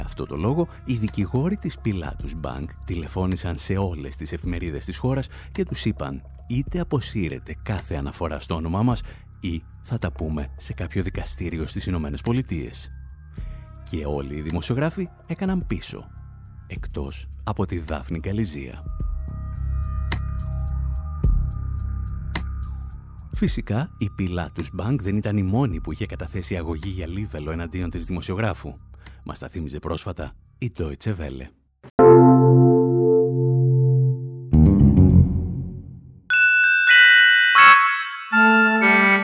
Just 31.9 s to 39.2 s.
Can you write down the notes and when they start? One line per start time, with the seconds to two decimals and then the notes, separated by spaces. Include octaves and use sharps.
31.99 C3 F4 A4
34.53 D#2
34.66 G2
34.79 C#2
34.97 F#2
35.09 F1
36.30 F#6 E7
36.64 G6
36.87 F#6 G6 A#6 B6 D#7 F#7
37.25 F#7
37.55 C#6 E6 F6 G#6 C#7 E7
38.32 A3 A5 F6
38.81 G3 C#7